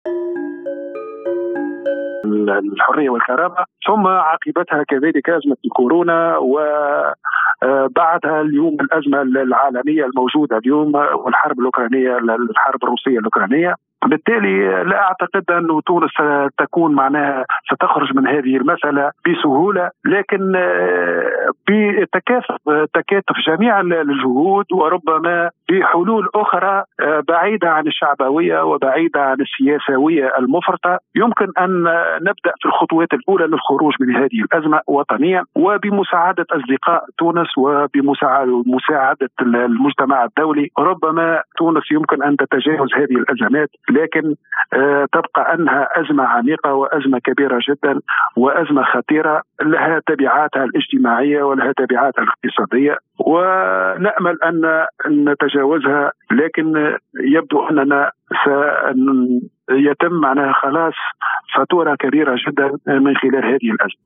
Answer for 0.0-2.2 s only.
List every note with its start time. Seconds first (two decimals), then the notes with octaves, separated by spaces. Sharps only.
0.05 F4 D#5
0.36 D4
0.66 C#5
0.95 A4
1.25 F4 C#5
1.55 D4
1.86 C#5